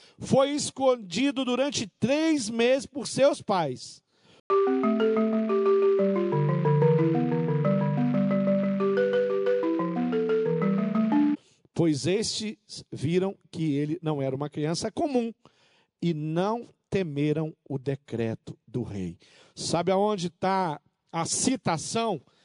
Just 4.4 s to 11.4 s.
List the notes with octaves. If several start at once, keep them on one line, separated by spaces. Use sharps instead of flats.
G4
C4
A3
A4
A3
A3
G4
G4
G4
G3
F4
D3
F3
D3
E3
E4
B3
E3
D3
G3
D3
B3
G3
G3
G3
G3
G4
B4
B4
G4
B4
E4
F3
B3
A4
A4
E3
G3
A3
A3
D4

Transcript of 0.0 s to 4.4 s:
foi escondido durante três meses por seus pais,